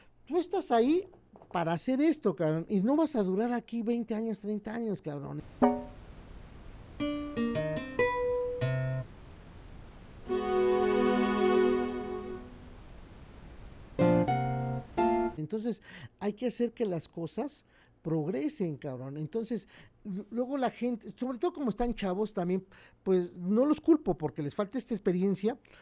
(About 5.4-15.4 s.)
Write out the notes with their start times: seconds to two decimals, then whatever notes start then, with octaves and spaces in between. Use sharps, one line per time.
5.62 B3 G#4 C#5 D5 F#5 A#5
7.00 D4
7.37 A#3
7.55 D#3
7.76 C4
7.99 B4
8.61 C3
10.28 G#3 B3 F#4
13.99 A#2 C#3 F3 B3 D4 C5
14.27 C3 A#3 F#5
14.97 A3 A#3 F4 F5 A5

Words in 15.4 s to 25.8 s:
Entonces, hay que hacer que las cosas progresen, cabrón. Entonces, luego la gente, sobre todo como están chavos también, pues no los culpo porque les falta esta experiencia